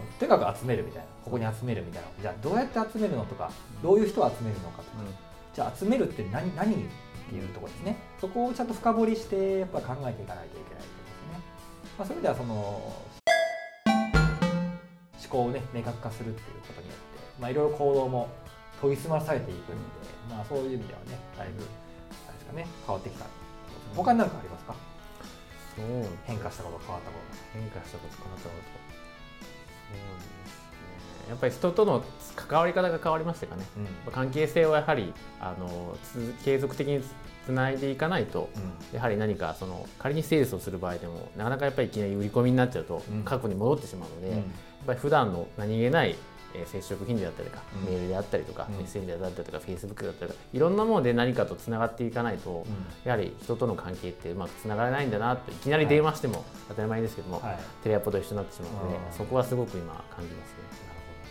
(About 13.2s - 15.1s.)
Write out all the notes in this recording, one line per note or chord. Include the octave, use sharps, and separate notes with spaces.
E5 F5 G#6
A3 G5
G1 D#3 F6
F3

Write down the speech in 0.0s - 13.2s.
とにかく集めるみたいな。ここに集めるみたいな。じゃあどうやって集めるのとかどういう人を集めるのかとか、うん。じゃあ集めるって何何っていうところですね。そこをちゃんと深掘りしてやっぱ考えていかないといけないとですね、まあ、そういう意味ではその思